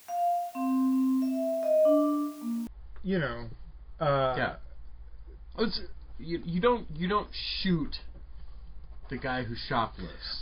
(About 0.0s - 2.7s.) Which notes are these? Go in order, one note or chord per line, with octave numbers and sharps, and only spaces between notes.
F5
C4
C4
E5
D#5
D4
A#3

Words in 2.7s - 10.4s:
you know, uh, Yeah. It's you, you don't you don't shoot the guy who shoplifts.